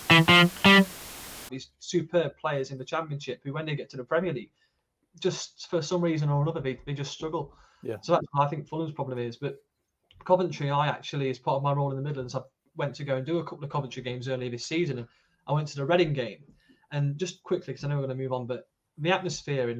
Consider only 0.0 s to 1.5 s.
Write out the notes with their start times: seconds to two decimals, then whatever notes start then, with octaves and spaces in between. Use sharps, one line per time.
0.11 E3
0.29 F3
0.65 G3